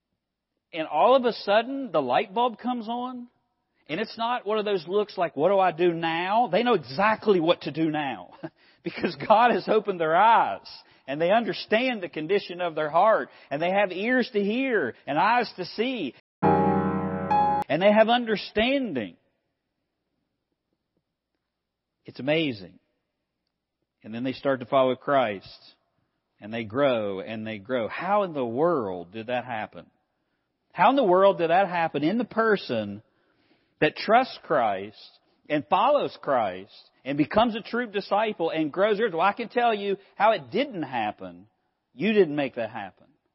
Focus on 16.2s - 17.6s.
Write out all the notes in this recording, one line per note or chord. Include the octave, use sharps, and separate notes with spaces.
F#2 D#3 G3 G#5
G#5